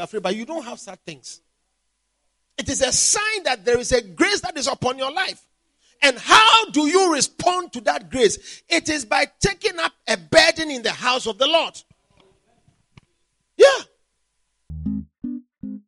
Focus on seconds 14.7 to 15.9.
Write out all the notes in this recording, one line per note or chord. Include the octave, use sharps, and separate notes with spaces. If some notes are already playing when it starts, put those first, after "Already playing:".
Already playing: D#2
G#3 C4
B3 D4
G#3 C4